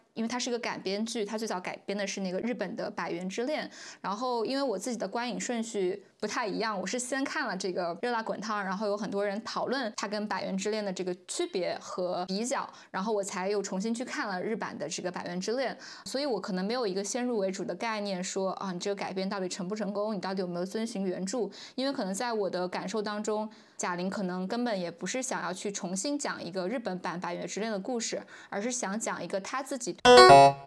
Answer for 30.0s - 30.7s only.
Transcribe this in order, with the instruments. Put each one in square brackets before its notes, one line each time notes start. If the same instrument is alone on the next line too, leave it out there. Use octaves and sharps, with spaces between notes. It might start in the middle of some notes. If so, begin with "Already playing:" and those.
[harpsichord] B3
F#4
C#3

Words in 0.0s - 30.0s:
因为它是一个改编剧，它最早改编的是那个日本的《百元之恋》。然后，因为我自己的观影顺序不太一样，我是先看了这个《热辣滚烫》，然后有很多人讨论它跟《百元之恋》的这个区别和比较，然后我才又重新去看了日版的这个《百元之恋》。所以我可能没有一个先入为主的概念，说啊，你这个改编到底成不成功？你到底有没有遵循原著？因为可能在我的感受当中，贾玲可能根本也不是想要去重新讲一个日本版《百元之恋》的故事，而是想讲一个她自己。